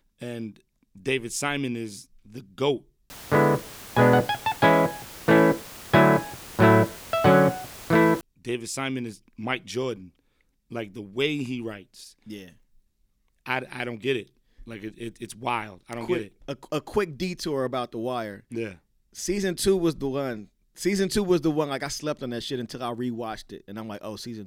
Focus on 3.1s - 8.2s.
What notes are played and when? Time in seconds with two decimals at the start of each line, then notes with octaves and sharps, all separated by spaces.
3.32 D3 G#3 B3 E4
3.96 B2 G#3 B3 D4 G#5
4.13 F#5
4.29 G#5
4.46 A5
4.62 E3 G#3 C#4 E4 G#5
5.28 E3 A3 C#4 E4
5.93 D3 F#3 A3 E4 G#5
6.59 A2 F#3 A3 E4
7.13 E5
7.24 D3 F#3 C#4 F#5
7.90 E3 A3 E4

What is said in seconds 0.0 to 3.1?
and David Simon is the goat.